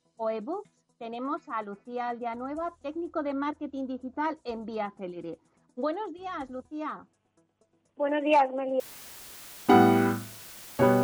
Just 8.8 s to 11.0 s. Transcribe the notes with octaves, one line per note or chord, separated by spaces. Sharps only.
A2 G3 B3 F#5
B2 G3 B3 C#5